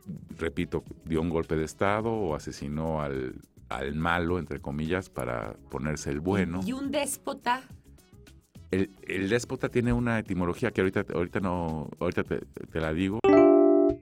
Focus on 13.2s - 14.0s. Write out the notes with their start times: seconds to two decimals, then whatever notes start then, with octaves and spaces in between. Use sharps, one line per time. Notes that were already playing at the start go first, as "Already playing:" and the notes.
13.24 G4
13.29 D4
13.33 E5
13.37 F4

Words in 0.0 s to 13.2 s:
repito dio un golpe de estado o asesinó al, al malo entre comillas para ponerse el bueno. Y un déspota, el, el déspota tiene una etimología que ahorita, ahorita no, ahorita te, te la digo,